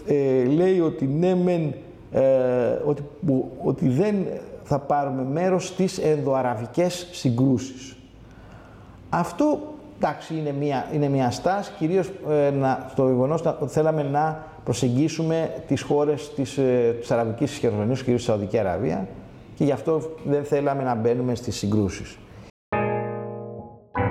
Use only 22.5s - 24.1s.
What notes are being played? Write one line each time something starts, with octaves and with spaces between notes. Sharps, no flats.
A#2 G#3 G#4 A5
A#1 G2 C4 B4 G#5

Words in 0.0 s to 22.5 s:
ε, λέει ότι ναι μεν, ε, ότι, ο- ότι δεν θα πάρουμε μέρος στις ενδοαραβικές συγκρούσεις. Αυτό, εντάξει, είναι μια, είναι μια στάση, κυρίως ε, να, το γεγονός ότι θέλαμε να προσεγγίσουμε τις χώρες της, ε, της Αραβικής Χερσονήσου, κυρίως της Σαουδική Αραβία, και γι' αυτό δεν θέλαμε να μπαίνουμε στις συγκρούσεις.